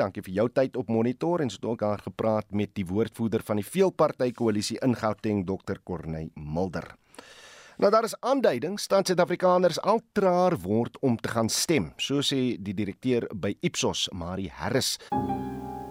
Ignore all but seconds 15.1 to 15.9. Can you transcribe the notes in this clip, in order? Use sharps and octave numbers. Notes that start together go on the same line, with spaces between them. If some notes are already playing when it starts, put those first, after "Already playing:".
C#2 C3 G3 G#5
G5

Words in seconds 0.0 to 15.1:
Dankie vir jou tyd op Monitor en so ook daar gepraat met die woordvoerder van die veelpartytjie koalisie in Gauteng, Dr. Corneille Mulder. Nou daar is aanduidings dat Suid-Afrikaners al traer word om te gaan stem, so sê die direkteur by Ipsos, Marie Harris.